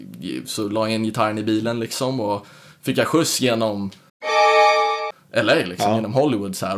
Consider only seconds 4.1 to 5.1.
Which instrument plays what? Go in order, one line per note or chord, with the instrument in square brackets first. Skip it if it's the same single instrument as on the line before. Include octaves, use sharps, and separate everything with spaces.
[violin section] A4 D#5 G#5 D6 C#7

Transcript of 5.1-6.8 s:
LA liksom, Ja. genom Hollywood så här.